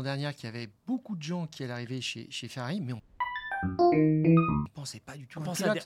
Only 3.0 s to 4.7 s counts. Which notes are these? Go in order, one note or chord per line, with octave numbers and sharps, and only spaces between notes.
B5
A6
G5
F#2
F4
D#3
E3
D#6
D2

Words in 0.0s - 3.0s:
dernière qu'il y avait beaucoup de gens qui allaient arriver chez, chez Ferrari, mais on